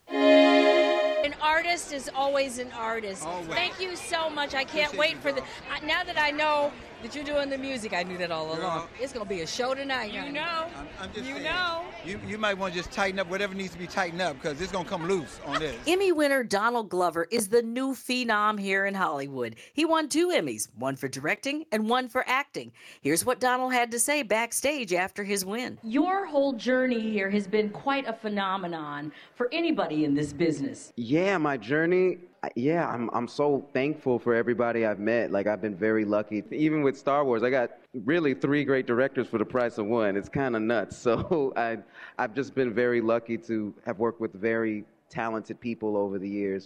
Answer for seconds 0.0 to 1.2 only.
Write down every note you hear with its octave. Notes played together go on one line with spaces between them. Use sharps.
C#4 F4 G#4 D#5